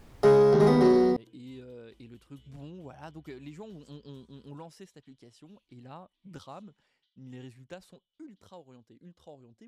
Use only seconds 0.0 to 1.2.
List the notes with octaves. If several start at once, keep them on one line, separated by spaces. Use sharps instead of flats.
C#3 G#3
D#2
G#3
B3
F#3